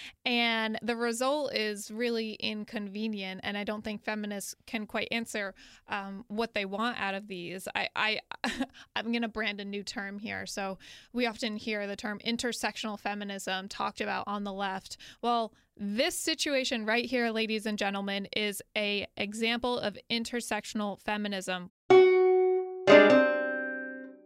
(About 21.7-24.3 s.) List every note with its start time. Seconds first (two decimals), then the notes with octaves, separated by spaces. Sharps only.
21.90 F#4
22.87 G3 G#3 D4
23.10 C4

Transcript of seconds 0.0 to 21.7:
And the result is really inconvenient. And I don't think feminists can quite answer um, what they want out of these. I, I, I'm going to brand a new term here. So we often hear the term intersectional feminism talked about on the left. Well, this situation right here, ladies and gentlemen, is a example of intersectional feminism.